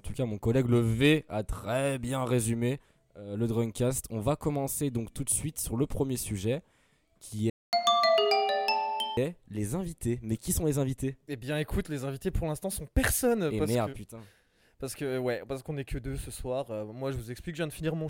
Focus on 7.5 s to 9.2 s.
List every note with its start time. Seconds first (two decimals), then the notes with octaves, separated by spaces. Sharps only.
7.73 F5
7.87 D6
8.03 E5
8.18 G#4
8.31 G5
8.49 D5
8.68 A5
9.00 G7